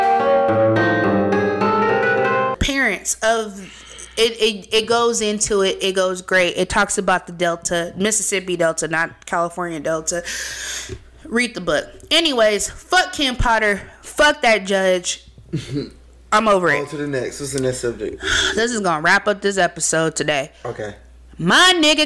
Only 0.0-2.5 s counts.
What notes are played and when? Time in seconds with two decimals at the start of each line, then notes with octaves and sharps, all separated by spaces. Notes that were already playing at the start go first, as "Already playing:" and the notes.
Already playing: A#3 G4
0.20 C#4
0.48 A2
0.76 F3 D#4
1.04 G2
1.32 G2 G#4
1.61 G#3 A4
1.82 A#4
1.89 C3
2.03 B4
2.17 C3
2.25 C5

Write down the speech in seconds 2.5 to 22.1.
parents of it, it it goes into it. It goes great. It talks about the Delta, Mississippi Delta, not California Delta. Read the book. Anyways, fuck Kim Potter. Fuck that judge. I'm over it. On to the next. What's the next subject? This is gonna wrap up this episode today. Okay. My nigga